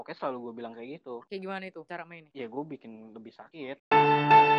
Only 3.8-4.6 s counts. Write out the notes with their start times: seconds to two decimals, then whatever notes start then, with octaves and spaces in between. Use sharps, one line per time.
3.91 D3 A4 A5
4.30 D3 A4 A5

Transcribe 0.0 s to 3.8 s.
pokoknya selalu gue bilang kayak gitu. Kayak gimana itu cara mainnya? Ya gue bikin lebih sakit.